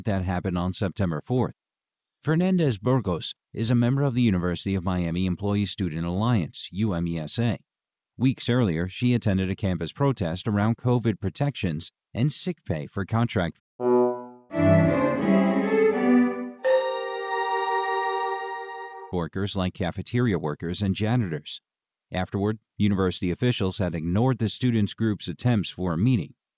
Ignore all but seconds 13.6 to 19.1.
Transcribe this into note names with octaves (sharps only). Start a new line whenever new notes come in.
B2
G2 E3 C#4 D4 E4 E5
D#2 C#3 D4 C5
G3 G#3 C4 C#4 E4 G#4
G#4 A4
B3 G4 D5
G4 A#4 C5 A#5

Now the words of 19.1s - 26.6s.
workers like cafeteria workers and janitors. Afterward, university officials had ignored the students' group's attempts for a meeting.